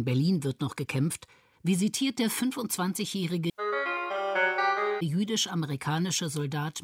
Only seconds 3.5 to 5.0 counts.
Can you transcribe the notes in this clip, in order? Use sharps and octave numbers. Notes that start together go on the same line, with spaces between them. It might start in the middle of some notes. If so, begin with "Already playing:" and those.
G#3
C#4
F4
G3
F#3
G4
G#3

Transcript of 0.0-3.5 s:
Berlin wird noch gekämpft, visitiert der 25-jährige